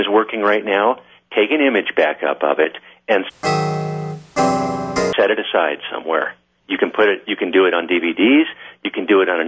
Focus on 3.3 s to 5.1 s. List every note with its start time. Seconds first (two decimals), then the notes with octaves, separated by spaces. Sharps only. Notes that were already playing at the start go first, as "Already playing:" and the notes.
3.43 G#2 D#3 F#3 E5 C#6 D#6
4.36 E2 G2 C3 E3 F#3 C4
4.96 F#2 B2 G#3 F4 A#4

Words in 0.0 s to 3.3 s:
is working right now. Take an image backup of it and